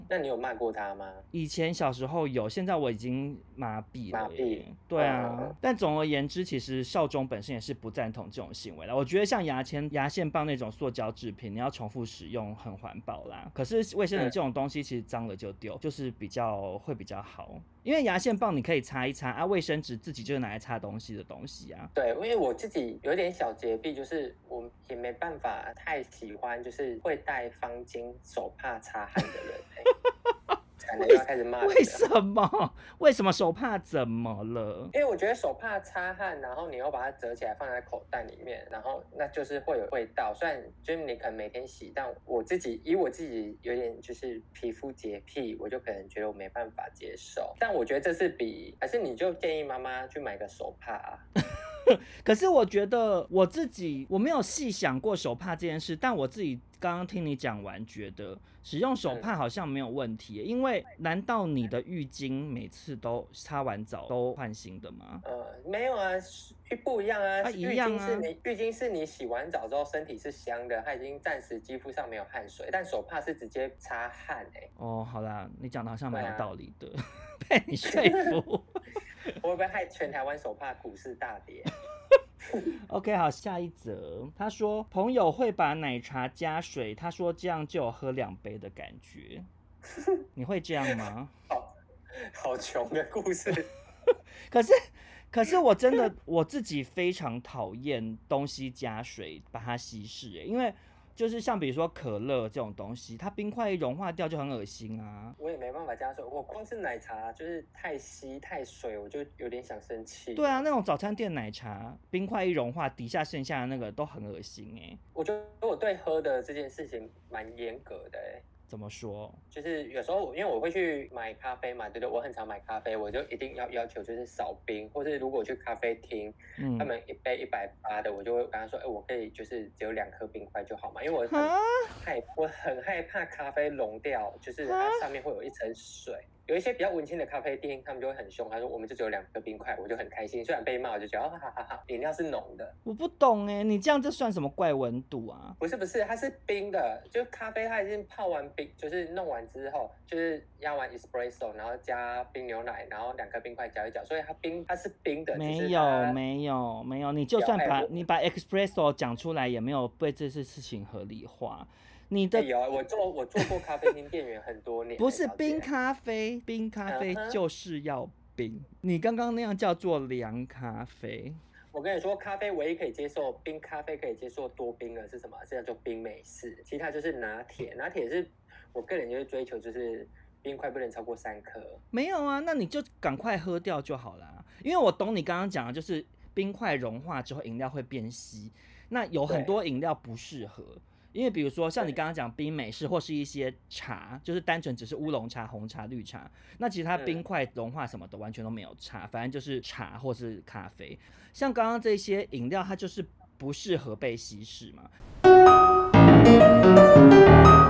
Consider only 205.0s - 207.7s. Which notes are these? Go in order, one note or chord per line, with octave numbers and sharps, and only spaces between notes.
F#4
D#6
A1
A#1
A#3
D#5
F#3
D5
C#3
G4
D#1
D#6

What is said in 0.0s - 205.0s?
那你有骂过她吗？以前小时候有，现在我已经麻痹了。麻痹。对啊。嗯、但总而言之，其实少中本身也是不赞同这种行为的。我觉得像牙签、牙线棒那种塑胶制品，你要重复使用很环保啦。可是卫生纸这种东西，其实脏了就丢，就是比较会比较好。因为牙线棒你可以擦一擦啊，卫生纸自己就是拿来擦东西的东西啊。对，因为我自己有点小洁癖，就是我也没办法太喜欢，就是会带方巾手帕擦汗的人。又要开始骂。为什么？为什么手帕怎么了？因为我觉得手帕擦汗，然后你又把它折起来放在口袋里面，然后那就是会有味道。虽然就是你可能每天洗，但我自己以我自己有点就是皮肤洁癖，我就可能觉得我没办法接受。但我觉得这是比还是你就建议妈妈去买个手帕啊。可是我觉得我自己我没有细想过手帕这件事，但我自己。刚刚听你讲完，觉得使用手帕好像没有问题，嗯，因为难道你的浴巾每次都擦完澡都换新的吗？呃，没有啊，不一样啊，啊一样啊。浴巾是你浴巾是你洗完澡之后身体是香的，它已经暂时肌肤上没有汗水，但手帕是直接擦汗哎。哦，好啦，你讲的好像蛮有道理的，啊、被你说服。我会不会害全台湾手帕股市大跌？OK，好，下一则。他说朋友会把奶茶加水，他说这样就有喝两杯的感觉。你会这样吗？好，好穷的故事。可是，可是我真的我自己非常讨厌东西加水把它稀释，因为。就是像比如说可乐这种东西，它冰块一融化掉就很恶心啊。我也没办法加水，我光是奶茶就是太稀太水，我就有点想生气。对啊，那种早餐店奶茶冰块一融化，底下剩下的那个都很恶心哎。我觉得我对喝的这件事情蛮严格的哎。怎么说？就是有时候，因为我会去买咖啡嘛，对不对？我很常买咖啡，我就一定要要求就是少冰，或是如果去咖啡厅，嗯，他们一杯一百八的，我就会跟他说，哎，我可以就是只有两颗冰块就好嘛，因为我很害我很害怕咖啡融掉，就是它上面会有一层水。有一些比较文青的咖啡店，他们就会很凶，他说我们就只有两个冰块，我就很开心。虽然被骂，我就觉得哈哈哈哈，饮料是浓的。我不懂哎，你这样这算什么怪温度啊？不是不是，它是冰的，就咖啡它已经泡完冰，就是弄完之后，就是压完 espresso，然后加冰牛奶，然后两颗冰块搅一搅，所以它冰它是冰的。没有没有没有，你就算把你把 espresso 讲出来，也没有被这些事情合理化。你的、欸、有我做我做过咖啡厅店员很多年，不是冰咖啡，冰咖啡就是要冰。Uh-huh. 你刚刚那样叫做凉咖啡。我跟你说，咖啡唯一可以接受冰咖啡可以接受多冰的是什么？是叫做冰美式，其他就是拿铁。拿铁是我个人就是追求就是冰块不能超过三颗。没有啊，那你就赶快喝掉就好了。因为我懂你刚刚讲的，就是冰块融化之后饮料会变稀，那有很多饮料不适合。因为比如说像你刚刚讲冰美式或是一些茶，就是单纯只是乌龙茶、红茶、绿茶，那其实它冰块融化什么的完全都没有差，反正就是茶或是咖啡。像刚刚这些饮料，它就是不适合被稀释嘛。